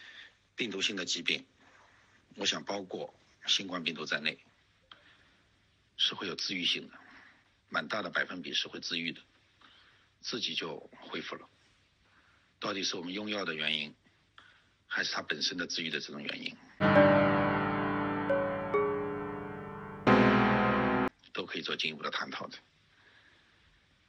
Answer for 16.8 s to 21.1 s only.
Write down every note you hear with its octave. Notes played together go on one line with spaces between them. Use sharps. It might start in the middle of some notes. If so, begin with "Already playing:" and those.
Already playing: A1 G2 D3 G3 D#4 D#5
D4 D5
C#5
G#4
C2 B2 G#3 C4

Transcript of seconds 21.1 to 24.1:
都可以做进一步的探讨的。